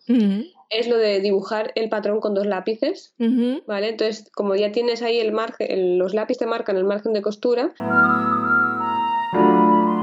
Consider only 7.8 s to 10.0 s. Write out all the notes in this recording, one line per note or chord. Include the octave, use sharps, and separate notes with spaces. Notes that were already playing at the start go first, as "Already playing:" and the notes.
Already playing: A2 F#3 B3 E4
F6
D#6
E6
D#6
E6
F6
E6
A#5
F#3 A3 D4 F4 B5
C6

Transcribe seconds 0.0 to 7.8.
Ujú, Es lo de dibujar el patrón con dos lápices, ujú, ¿vale? Entonces, como ya tienes ahí el margen, los lápices te marcan el margen de costura,